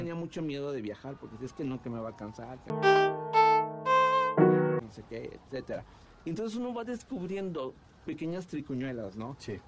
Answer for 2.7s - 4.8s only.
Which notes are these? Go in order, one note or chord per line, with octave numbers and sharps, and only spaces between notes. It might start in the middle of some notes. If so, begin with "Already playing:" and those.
Already playing: D#3 A3
G4
A4
C5
D#3 F#3 B3 F#4 B4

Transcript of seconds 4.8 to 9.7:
no sé qué, etcétera. Entonces uno va descubriendo pequeñas tricuñuelas, ¿no? Sí.